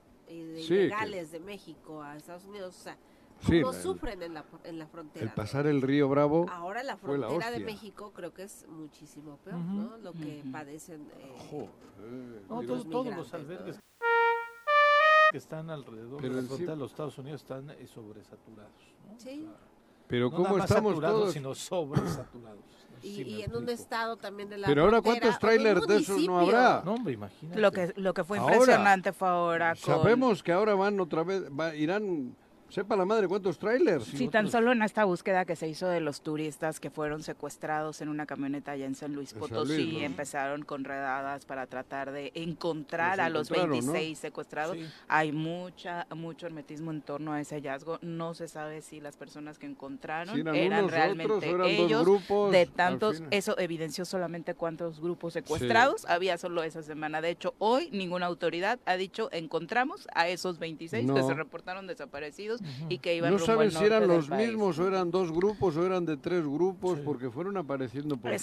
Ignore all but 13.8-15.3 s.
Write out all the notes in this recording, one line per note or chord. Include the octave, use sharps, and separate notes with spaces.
A#4
D5
D#5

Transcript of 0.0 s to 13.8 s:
eh, de Sí, que- ilegales de México a Estados Unidos, o sea, Sí, la- sufren en la, en la frontera. El ¿no? pasar el río Bravo, Ahora la fue la frontera de. México creo que es muchísimo peor, Ujú. ¿no? Lo que Ujú. padecen. eh, joder, No, digo, todos, todos los albergues ¿no?